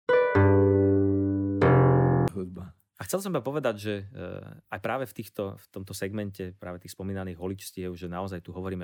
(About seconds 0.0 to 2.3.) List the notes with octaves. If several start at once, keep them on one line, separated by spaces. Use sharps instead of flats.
B4 D5
G2
F1